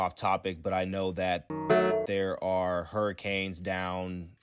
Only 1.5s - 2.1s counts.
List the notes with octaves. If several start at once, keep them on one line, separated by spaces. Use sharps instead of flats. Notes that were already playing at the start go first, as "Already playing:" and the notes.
Already playing: F#2 D#3
F#3 A3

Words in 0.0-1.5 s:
of off topic, but I know that